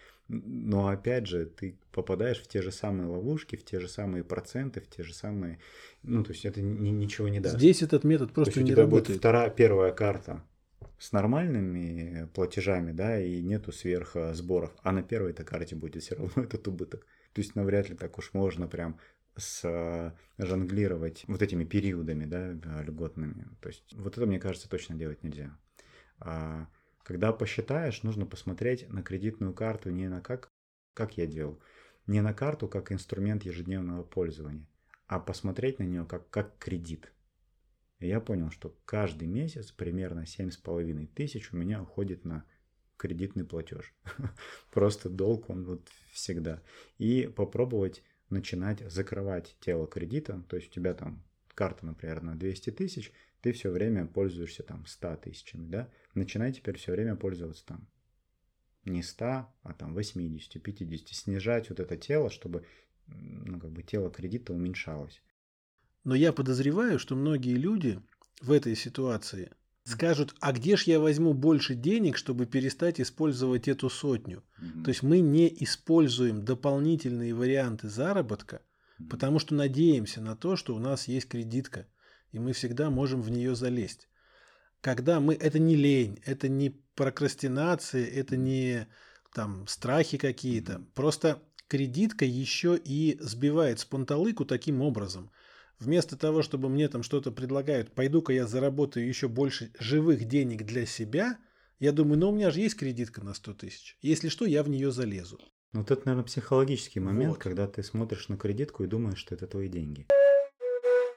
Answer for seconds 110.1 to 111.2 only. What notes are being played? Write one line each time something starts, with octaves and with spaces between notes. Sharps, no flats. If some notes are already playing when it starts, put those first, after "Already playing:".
Already playing: C#5
B4
B4